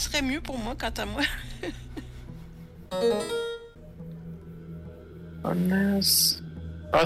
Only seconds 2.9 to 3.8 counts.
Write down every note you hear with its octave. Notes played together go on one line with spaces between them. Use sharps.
F#3
A#3
G#3
E4
A#4